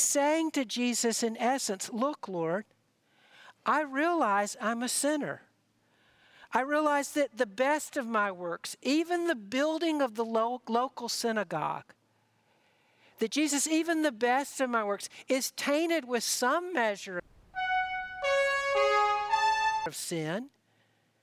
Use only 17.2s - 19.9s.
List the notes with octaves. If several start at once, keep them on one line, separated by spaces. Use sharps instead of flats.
F#5
C#5
G#4
A5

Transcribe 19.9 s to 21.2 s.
of sin,